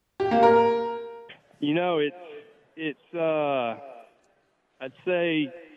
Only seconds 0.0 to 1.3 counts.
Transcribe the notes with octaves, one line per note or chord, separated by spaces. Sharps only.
G4
A#3
A#4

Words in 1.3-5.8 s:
you know, it's it's uh, I'd say